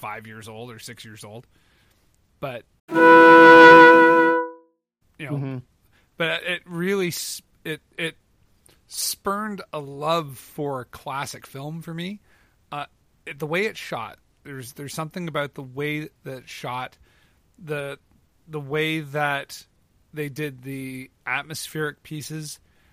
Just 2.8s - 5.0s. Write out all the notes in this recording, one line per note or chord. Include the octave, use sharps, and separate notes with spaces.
E4 B4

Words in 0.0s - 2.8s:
five years old or six years old. But